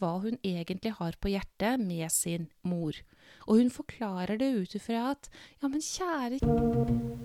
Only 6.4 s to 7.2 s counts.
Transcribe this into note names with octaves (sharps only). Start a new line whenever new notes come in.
D3 A#3
D3
C3
A#2